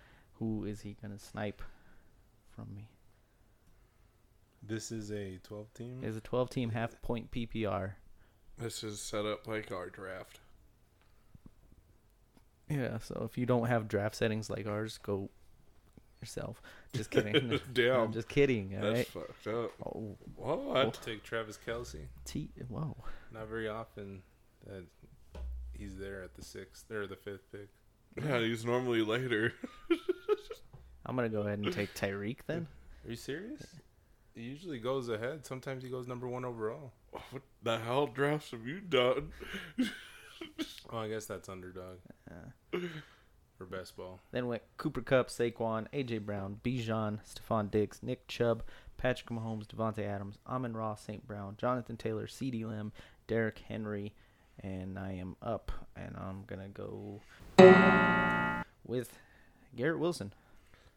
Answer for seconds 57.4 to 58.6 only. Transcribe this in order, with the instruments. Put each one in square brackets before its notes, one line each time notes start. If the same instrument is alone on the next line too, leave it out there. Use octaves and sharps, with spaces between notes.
[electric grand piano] A#1 [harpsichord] F#3